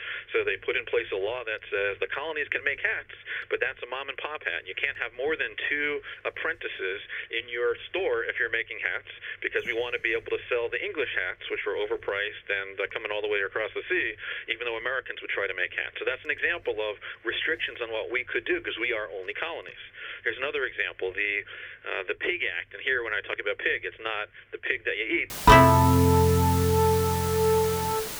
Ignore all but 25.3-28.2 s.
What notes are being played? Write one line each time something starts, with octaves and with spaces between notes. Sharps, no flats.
F2 C3 F3 A3 E4 A4 B5